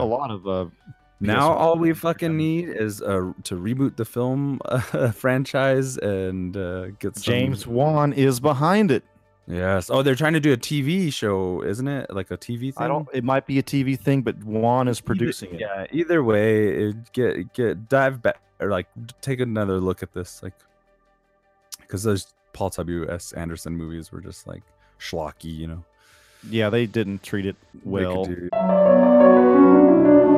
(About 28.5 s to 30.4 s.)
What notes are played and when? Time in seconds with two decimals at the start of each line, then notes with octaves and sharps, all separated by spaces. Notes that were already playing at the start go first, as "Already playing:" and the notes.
28.52 F#3 E5
28.69 D5
28.85 B3 C#5
29.03 D5
29.20 F#4 C#5
29.37 B4
29.53 F#3 C#4
29.71 D4
29.88 B2 E4
30.05 D4
30.22 A3 D4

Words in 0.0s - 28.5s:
a lot of uh, now PS1 all we fucking coming. need is uh, to reboot the film uh, franchise and uh, get some James Wan is behind it. Yes. Oh, they're trying to do a TV show, isn't it? Like a TV thing. I don't. It might be a TV thing, but Wan is producing it. Yeah. Either way, it, get get dive back or like take another look at this, like because those Paul W. S. Anderson movies were just like schlocky, you know. Yeah, they didn't treat it well.